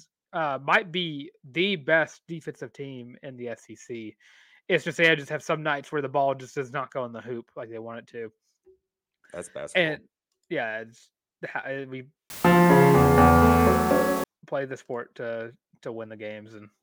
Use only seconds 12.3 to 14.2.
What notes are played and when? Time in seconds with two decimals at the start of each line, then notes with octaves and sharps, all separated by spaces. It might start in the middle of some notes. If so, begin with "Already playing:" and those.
12.44 F3
12.70 C#3
12.94 E2
13.17 E2
13.42 A3
13.67 F#3
13.91 C#4